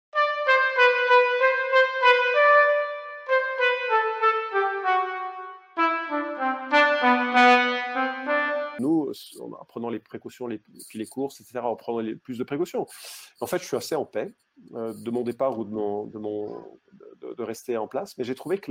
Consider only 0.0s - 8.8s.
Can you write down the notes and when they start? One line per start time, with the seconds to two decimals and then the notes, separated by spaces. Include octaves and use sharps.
0.15 D5
0.46 C5
0.77 B4
1.08 B4
1.40 C5
1.71 C5
2.02 B4
2.34 D5
3.28 C5
3.59 B4
3.90 A4
4.21 A4
4.53 G4
4.84 F#4
5.77 E4
6.09 D4
6.39 C4
6.72 D4
7.02 B3
7.33 B3
7.96 C4
8.28 D4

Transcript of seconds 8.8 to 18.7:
nous, en prenant les précautions, les, puis les courses, etc., en prenant les, plus de précautions. En fait, je suis assez en paix euh, de mon départ ou de, mon, de, rester en place, mais j'ai trouvé que